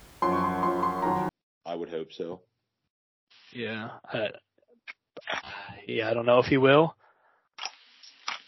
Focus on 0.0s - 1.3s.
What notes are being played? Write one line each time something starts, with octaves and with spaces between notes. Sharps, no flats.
F#2 F3 C6
C#6
C6
F#2 F3 C6
C6
F2 D#3 F#3 A#5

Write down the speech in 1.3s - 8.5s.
I would hope so. Yeah, I, yeah, I don't know if he will